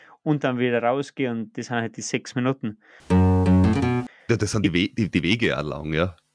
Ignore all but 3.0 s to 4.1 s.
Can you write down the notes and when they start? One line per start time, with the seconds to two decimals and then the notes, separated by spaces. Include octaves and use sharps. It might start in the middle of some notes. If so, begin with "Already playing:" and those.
3.10 F#2
3.46 F#2
3.64 A2
3.75 C#3
3.82 B2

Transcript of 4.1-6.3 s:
Ja, das sind die, We die, die Wege auch lang, ja.